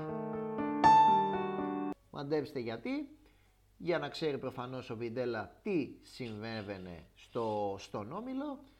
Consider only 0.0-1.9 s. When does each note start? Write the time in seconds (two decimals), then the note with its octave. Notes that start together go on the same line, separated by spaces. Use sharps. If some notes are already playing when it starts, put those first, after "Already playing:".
Already playing: D#3
0.08 A3
0.33 A4
0.58 D4
0.83 D#3 A5
1.08 G3
1.33 F#4
1.58 D4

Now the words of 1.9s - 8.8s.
Μαντέψτε γιατί. Για να ξέρει προφανώς ο Βιντέλα τι συμβαίνε στο, στον Όμιλο.